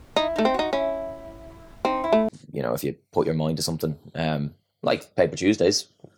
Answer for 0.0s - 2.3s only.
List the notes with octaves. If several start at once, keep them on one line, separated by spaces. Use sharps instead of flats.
D#4 E4
A3 D#4
C4
D#4 F#4
C#4 E4
C4 D#4
E4
A3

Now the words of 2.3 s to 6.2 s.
you know if you put your mind to something, um, like Paper Tuesdays.